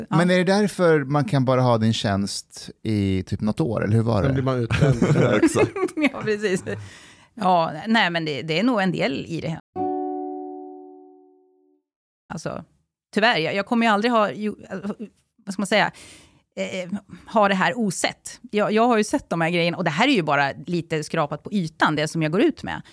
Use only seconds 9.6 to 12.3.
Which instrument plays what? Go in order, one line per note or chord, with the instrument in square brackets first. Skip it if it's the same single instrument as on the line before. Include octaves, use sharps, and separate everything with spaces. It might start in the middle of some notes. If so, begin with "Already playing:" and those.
[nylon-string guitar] D4 F#4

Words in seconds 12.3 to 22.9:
Alltså, tyvärr, jag, jag kommer ju aldrig ha, ju, vad ska man säga, eh, ha det här osett. Jag, jag har ju sett de här grejerna, och det här är ju bara lite skrapat på ytan, det som jag går ut med.